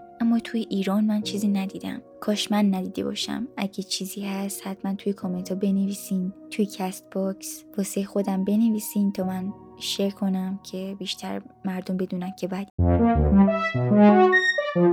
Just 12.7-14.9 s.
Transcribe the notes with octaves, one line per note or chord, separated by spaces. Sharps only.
F2
A#3
D2
G3
E5
B2
G#3
F#4
A#6
D5
F3